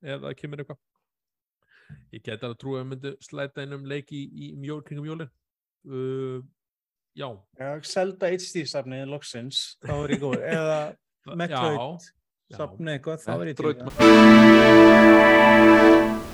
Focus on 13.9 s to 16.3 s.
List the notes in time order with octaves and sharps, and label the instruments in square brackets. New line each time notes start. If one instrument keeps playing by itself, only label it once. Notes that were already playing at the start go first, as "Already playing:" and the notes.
[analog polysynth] B2 A3 E4 [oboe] D5